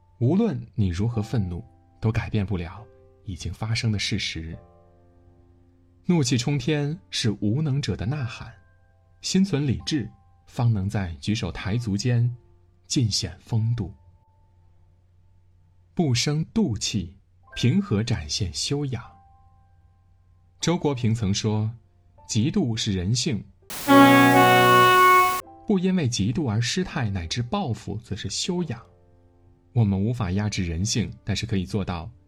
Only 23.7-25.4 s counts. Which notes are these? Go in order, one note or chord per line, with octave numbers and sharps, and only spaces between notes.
B2 F#3 C#4
F#4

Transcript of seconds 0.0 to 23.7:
无论你如何愤怒，都改变不了已经发生的事实。怒气冲天是无能者的呐喊，心存理智，方能在举手抬足间尽显风度，不生妒气。平和展现修养。周国平曾说：“嫉妒是人性，